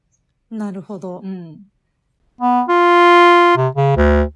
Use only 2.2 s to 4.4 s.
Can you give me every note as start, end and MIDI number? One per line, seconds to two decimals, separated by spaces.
2.41 2.63 59
2.69 3.53 65
3.57 3.68 48
3.75 3.92 49
3.97 4.23 38